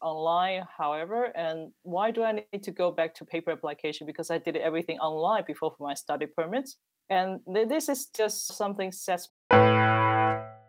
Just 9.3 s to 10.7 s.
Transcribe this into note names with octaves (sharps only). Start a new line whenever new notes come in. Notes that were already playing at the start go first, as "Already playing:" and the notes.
A2 B4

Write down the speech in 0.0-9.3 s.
online however and why do i need to go back to paper application? Because i did everything online before for my study permits. And th- this is just something sets